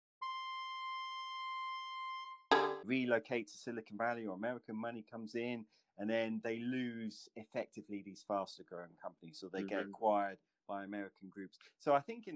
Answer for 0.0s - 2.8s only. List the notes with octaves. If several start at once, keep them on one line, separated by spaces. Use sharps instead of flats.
C6
D3 G3 G#4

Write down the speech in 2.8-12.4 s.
relocate to Silicon Valley or American money comes in and then they lose effectively these faster growing companies so they mm-hmm. get acquired by American groups. So I think in